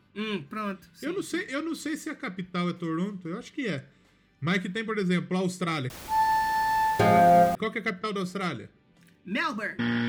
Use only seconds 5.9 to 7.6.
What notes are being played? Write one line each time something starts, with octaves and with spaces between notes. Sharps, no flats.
A5
F3 G#3 C4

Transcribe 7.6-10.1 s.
Qual que é a capital da Austrália? Melbourne.